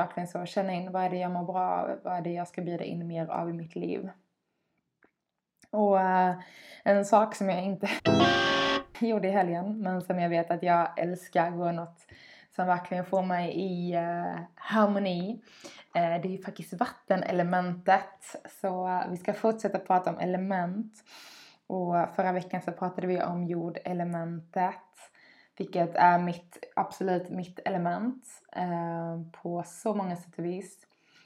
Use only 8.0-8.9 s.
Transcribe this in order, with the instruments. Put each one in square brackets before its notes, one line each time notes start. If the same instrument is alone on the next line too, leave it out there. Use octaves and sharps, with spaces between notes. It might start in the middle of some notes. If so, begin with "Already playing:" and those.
[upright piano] G#2 C3 E3 [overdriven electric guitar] E5
[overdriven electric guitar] C#4 G4 [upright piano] F4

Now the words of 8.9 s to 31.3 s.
gjorde i helgen men som jag vet att jag älskar och något som verkligen får mig i äh, harmoni. Äh, det är ju faktiskt vattenelementet. Så vi ska fortsätta prata om element. Och förra veckan så pratade vi om jordelementet. Vilket är mitt, absolut mitt element eh, på så många sätt och vis.